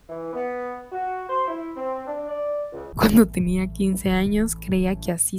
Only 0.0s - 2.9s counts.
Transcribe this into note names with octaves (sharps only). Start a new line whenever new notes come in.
E3
B3
F#4
C5
E4
C4
D4
D5
C#2